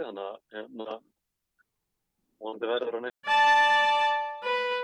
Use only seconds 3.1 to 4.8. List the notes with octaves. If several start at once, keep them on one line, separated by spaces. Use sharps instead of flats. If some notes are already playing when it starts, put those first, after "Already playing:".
D5 A5
B4